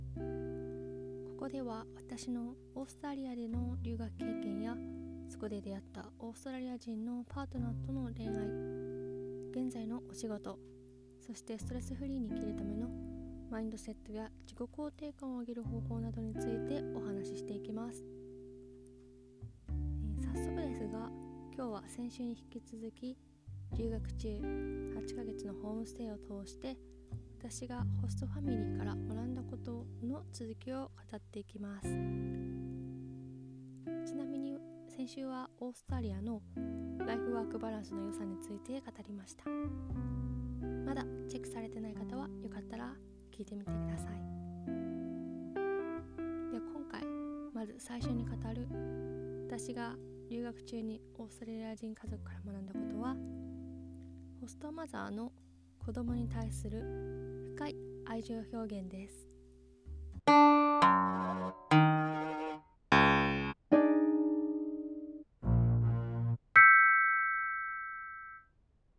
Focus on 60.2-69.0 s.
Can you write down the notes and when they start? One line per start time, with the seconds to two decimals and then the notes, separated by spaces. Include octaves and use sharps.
60.27 D4
60.82 F#2
61.71 D#3
62.92 C#2
63.72 D4 D#4 G#4 D5
65.43 A#1
65.83 A#2
66.56 E6 G6 B6 C#7